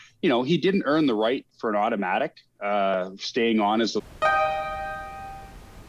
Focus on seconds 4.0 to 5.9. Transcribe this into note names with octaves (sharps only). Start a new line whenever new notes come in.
D#5 G5